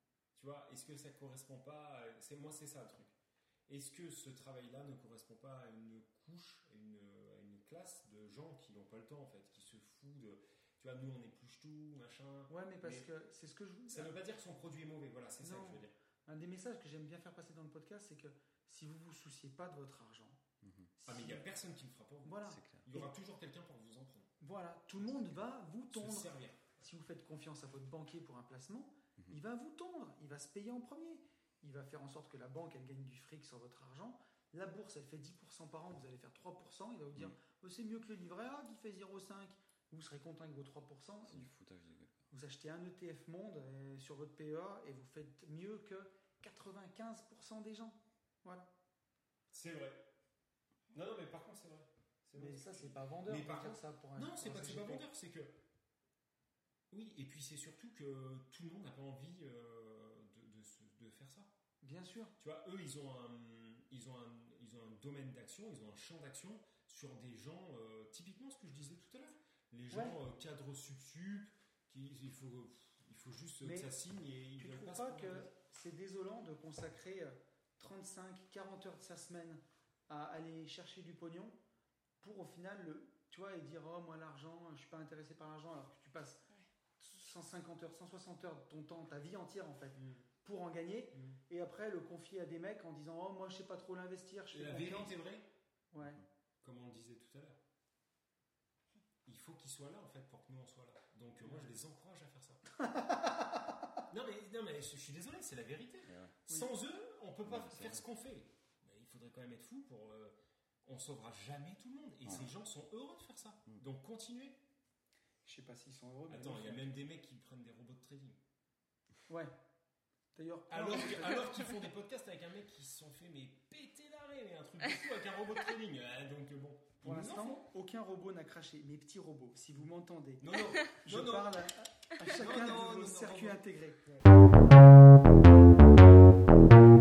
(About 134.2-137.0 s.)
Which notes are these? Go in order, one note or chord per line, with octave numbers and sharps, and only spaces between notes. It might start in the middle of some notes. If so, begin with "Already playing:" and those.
G2
D#1
C#3
E1
F2
D2
F#2
E1
A#2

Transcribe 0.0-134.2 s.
tu vois, est-ce que ça correspond pas à- C'est moi, c'est ça le truc. Est-ce que ce travail-là ne correspond pas à une couche, à une, à une classe de gens qui n'ont pas le temps en fait, qui se foutent de. Tu vois, nous on épluche tout, machin. Ouais, mais parce Mais- que c'est ce que je. Ça ne veut pas dire que son produit est mauvais. Voilà, c'est ça que je veux dire. Un des messages que j'aime bien faire passer dans le podcast, c'est que si vous vous souciez pas de votre argent, Mhm. si- Ah, mais il n'y a personne qui le fera pour vous. voilà, clair. Il y aura toujours quelqu'un pour vous en prendre. voilà, tout le monde va vous Se tondre. servir. Si vous faites confiance à votre banquier pour un placement, Mhm. il va vous tondre, il va se payer en premier. Il va faire en sorte que la banque, elle gagne du fric sur votre argent. La bourse, elle fait 10% par an, vous allez faire 3%. Il va vous dire, Mhm. Oh, c'est mieux que le livret A qui fait 0,5. Vous serez content avec vos 3%. C'est du foutage de gueule. Vous achetez un ETF monde euh, sur votre PEA et vous faites mieux que 95% des gens. Voilà. C'est vrai. Non, non, mais par contre, c'est vrai. Mais ça, c'est pas vendeur Mais par contre- ça pour un Non, c'est pas que c'est pas vendeur, c'est que. Oui, et puis c'est surtout que tout le monde n'a pas envie euh, de, de faire ça. Bien sûr. Tu vois, eux, ils ont un, ils ont un, ils ont un domaine d'action, ils ont un champ d'action sur des gens, euh, typiquement ce que je disais tout à l'heure, les gens Ouais. euh, cadres sub-sup, qui, il, faut, il faut juste Mais que ça signe et ils Tu trouves pas prendre que c'est désolant de consacrer euh, 35, 40 heures de sa semaine à aller chercher du pognon pour au final le, tu vois, et dire oh moi l'argent, je suis pas intéressé par l'argent alors que tu passes Ouais. 150 heures, 160 heures de ton temps, ta vie entière en fait, Mm. pour en gagner Mm. et après le confier à des mecs en disant oh moi je sais pas trop l'investir, je Et fais la confiance. vérité vraie, Ouais. comme on le disait tout à l'heure, il faut qu'ils soient là en fait pour que nous on soit là. Donc euh, moi je les encourage à faire ça. non, mais, non mais je, je suis désolé, c'est la vérité. Ouais. Sans eux, on peut pas Ouais, faire vrai. ce qu'on fait. Mais il faudrait quand même être fou pour. euh, on sauvera jamais tout le monde. Et Ouais. ces gens sont heureux de faire ça. Mm. Donc continuez. Je sais pas s'ils sont heureux. mais Attends, il y a même des mecs qui prennent des robots de trading. Ouais. D'ailleurs, Alors, que- alors qu'ils font des podcasts avec un mec qui se sont fait mais péter l'arrêt, mais un truc de fou avec un robot de trading. Ah, donc euh, bon. pour l'instant, aucun robot n'a craché. Mes petits robots, si vous m'entendez, Non, non, Je non, non. parle à, à chacun Non, de vos circuits intégrés.